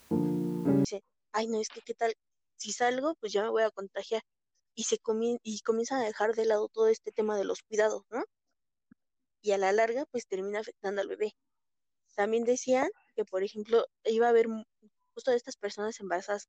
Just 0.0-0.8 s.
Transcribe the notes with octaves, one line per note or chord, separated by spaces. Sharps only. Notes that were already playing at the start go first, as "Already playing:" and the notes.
D3 F3 A#3
C#3 G3 C#4